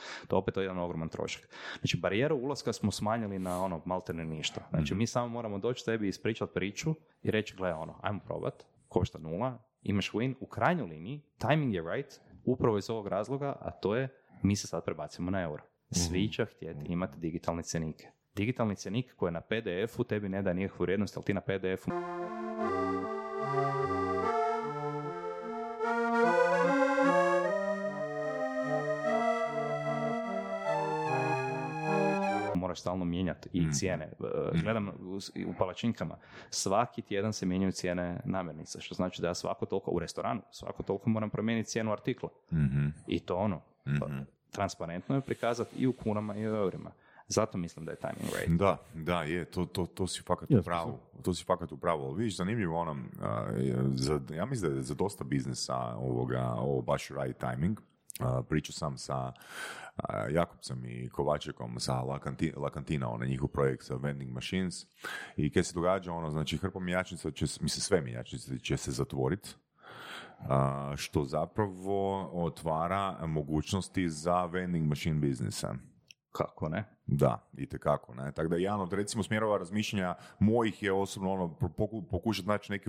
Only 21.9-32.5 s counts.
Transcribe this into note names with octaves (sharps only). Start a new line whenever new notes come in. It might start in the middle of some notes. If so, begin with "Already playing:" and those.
Already playing: F3 F4
A3
F#2 G4
A3
C#3
F#2
A#3 A4
D3
F3
A#3
A#3 A#4
A#4
F3 B4
C#5
C#4 C5
F3 C#5
G3 D#5
D3
C4
D3
A#3 E5
D3
A#3
G3
D#3 A5
C3 G#5
D#3
G3
G#5
G#2 G5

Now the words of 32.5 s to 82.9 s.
moraš stalno mijenjati i cijene. E, Gledam u, palačinkama, svaki tjedan se mijenjaju cijene namirnica, što znači da ja svako toliko, u restoranu, svako toliko moram promijeniti cijenu artikla. I to ono, pa, transparentno je prikazati i u kunama i u eurima. Zato mislim da je timing right. Da, da, je, to, to, to si fakat u pravu. To si fakat u pravu. Ali vidiš, zanimljivo ono, za, ja mislim da je za dosta biznesa ovoga, ovo baš right timing. A, pričao sam sa Jakobcem i Kovačekom sa La, Canti- La Cantina, onaj njihov projekt sa vending machines i kaj se događa, ono, znači hrpa mjenjačnica će, se- mislim sve mjenjačnice će se zatvoriti, a, što zapravo otvara mogućnosti za vending machine biznisa. Kako ne? Da, itekako, ne. Tako da jedan od recimo smjerova razmišljanja mojih je osobno ono poku- pokušati naći neki